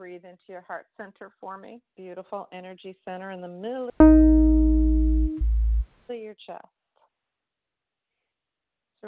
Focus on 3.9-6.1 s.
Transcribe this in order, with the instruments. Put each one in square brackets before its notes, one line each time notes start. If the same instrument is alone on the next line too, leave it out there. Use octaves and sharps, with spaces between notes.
[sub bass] A1 [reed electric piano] D#4
[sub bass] A1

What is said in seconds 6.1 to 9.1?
of your chest. So